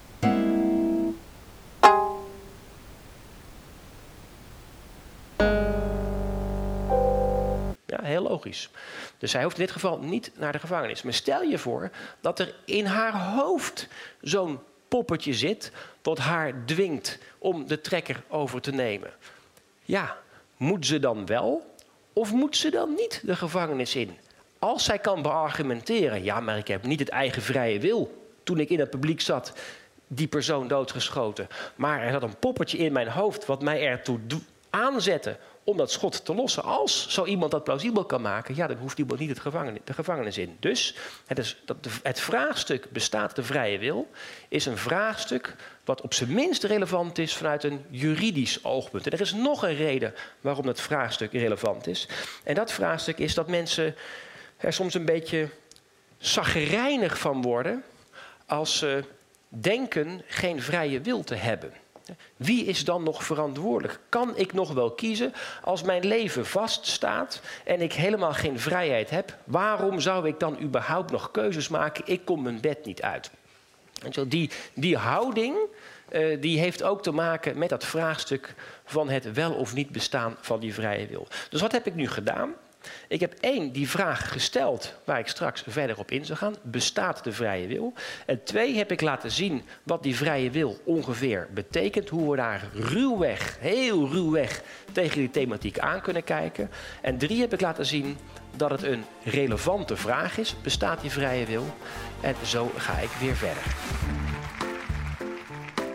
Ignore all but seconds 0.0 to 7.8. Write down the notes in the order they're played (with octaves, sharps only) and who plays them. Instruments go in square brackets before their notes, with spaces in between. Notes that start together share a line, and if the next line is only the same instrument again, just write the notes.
[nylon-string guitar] G3 G#3 A#3 C4 E4 F#5
[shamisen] G3 G#3 G#4
[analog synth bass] G1 [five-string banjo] G#3
[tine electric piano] B4 C5 G5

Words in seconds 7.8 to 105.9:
Ja, heel logisch. Dus zij hoeft in dit geval niet naar de gevangenis. Maar stel je voor dat er in haar hoofd zo'n poppetje zit dat haar dwingt om de trekker over te nemen. Ja, moet ze dan wel of moet ze dan niet de gevangenis in? Als zij kan beargumenteren, ja, maar ik heb niet het eigen vrije wil. Toen ik in het publiek zat, die persoon doodgeschoten. Maar er zat een poppetje in mijn hoofd wat mij ertoe aanzette om dat schot te lossen. Als zo iemand dat plausibel kan maken, ja, dan hoeft iemand niet het gevangenis, de gevangenis in. Dus het, is, dat het vraagstuk bestaat de vrije wil, is een vraagstuk wat op zijn minst relevant is vanuit een juridisch oogpunt. En er is nog een reden waarom dat vraagstuk relevant is. En dat vraagstuk is dat mensen er soms een beetje zagrijnig van worden als ze denken geen vrije wil te hebben. Wie is dan nog verantwoordelijk? Kan ik nog wel kiezen als mijn leven vaststaat en ik helemaal geen vrijheid heb? Waarom zou ik dan überhaupt nog keuzes maken? Ik kom mijn bed niet uit. Die, die houding uh, die heeft ook te maken met dat vraagstuk van het wel of niet bestaan van die vrije wil. Dus wat heb ik nu gedaan? Ik heb één, die vraag gesteld waar ik straks verder op in zal gaan. Bestaat de vrije wil? En twee, heb ik laten zien wat die vrije wil ongeveer betekent. Hoe we daar ruwweg, heel ruwweg, tegen die thematiek aan kunnen kijken. En drie, heb ik laten zien dat het een relevante vraag is. Bestaat die vrije wil? En zo ga ik weer verder.